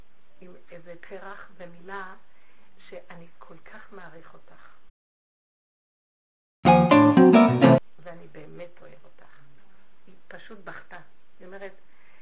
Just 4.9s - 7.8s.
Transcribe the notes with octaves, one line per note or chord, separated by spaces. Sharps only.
D#2 F3 F#5 G#5
A2 D4 C#5 D5 C6
F#3 C4
G#3 A#3 B3 A#4 D5 E5
B2
C3 E3 A3 C4 C#4 F4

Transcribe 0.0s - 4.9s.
עם איזה פרח ומילה שאני כל כך מעריך אותך.